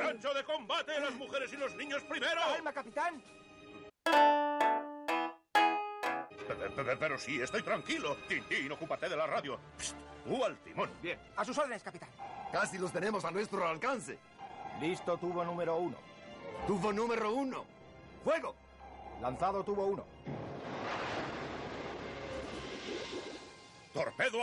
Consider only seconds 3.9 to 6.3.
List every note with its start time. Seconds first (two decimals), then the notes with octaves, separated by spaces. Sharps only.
4.06 E4
4.12 B2 A3 D4
4.60 B2 A3
5.08 E3 B3
5.55 E3 B3 G#4
6.03 C#3 E3 B3